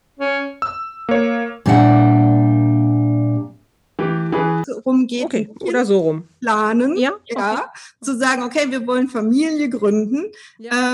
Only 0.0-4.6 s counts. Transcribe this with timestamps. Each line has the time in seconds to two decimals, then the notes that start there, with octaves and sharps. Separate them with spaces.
0.19 C#4
0.62 E6
1.09 A#3 C#5
1.66 A#2 G3 A#3 D4 E5 F#5
3.99 E3 A3 G4
4.32 E3 G#4 B4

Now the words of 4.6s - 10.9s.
darum geht, Okay, oder so rum. planen, Ja, ja, zu sagen, okay, wir wollen Familie gründen, Ja.